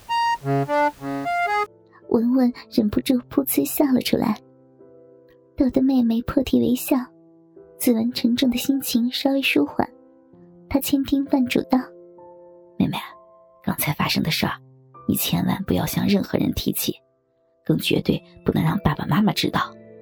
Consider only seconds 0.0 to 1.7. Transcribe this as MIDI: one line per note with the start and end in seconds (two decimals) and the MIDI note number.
0.10 0.34 82
0.44 0.63 49
0.68 0.88 62
1.00 1.24 49
1.25 1.46 77
1.47 1.63 68